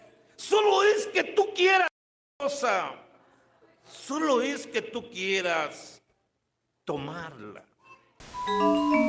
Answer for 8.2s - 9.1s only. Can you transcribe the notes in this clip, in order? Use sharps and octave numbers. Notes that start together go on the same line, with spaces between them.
B5
G3 G#4 B5
D4 E5
D4 B5 C6
A#3 C#4 D#5